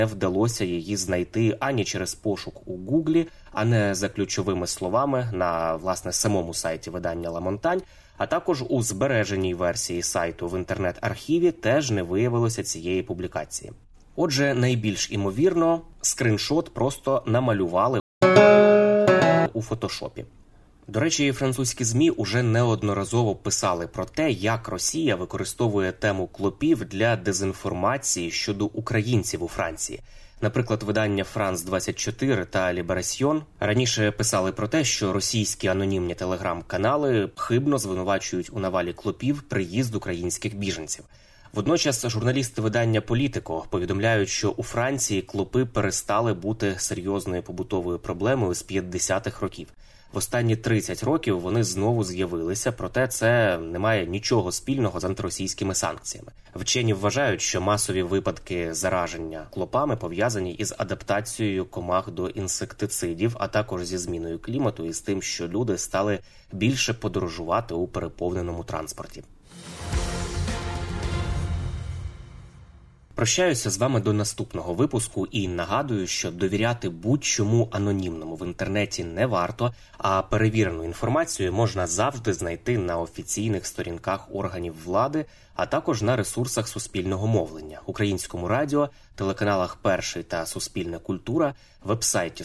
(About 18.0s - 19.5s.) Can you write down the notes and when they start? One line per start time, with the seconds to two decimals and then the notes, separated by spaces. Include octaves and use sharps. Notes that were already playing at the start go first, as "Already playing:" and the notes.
18.22 F#3
18.36 G#3
19.07 F#3
19.22 E3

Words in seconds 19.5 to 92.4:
у фотошопі. До речі, французькі змі уже неодноразово писали про те, як Росія використовує тему клопів для дезінформації щодо українців у Франції. Наприклад, видання Франс 24 та Ліберасьйон раніше писали про те, що російські анонімні телеграм-канали хибно звинувачують у навалі клопів приїзд українських біженців. Водночас журналісти видання Політико повідомляють, що у Франції клопи перестали бути серйозною побутовою проблемою з 50-х років. В останні 30 років вони знову з'явилися, проте це не має нічого спільного з антиросійськими санкціями. Вчені вважають, що масові випадки зараження клопами пов'язані із адаптацією комах до інсектицидів, а також зі зміною клімату і з тим, що люди стали більше подорожувати у переповненому транспорті. Прощаюся з вами до наступного випуску і нагадую, що довіряти будь-чому анонімному в інтернеті не варто, а перевірену інформацію можна завжди знайти на офіційних сторінках органів влади, а також на ресурсах суспільного мовлення, українському радіо, телеканалах Перший та Суспільна культура, вебсайті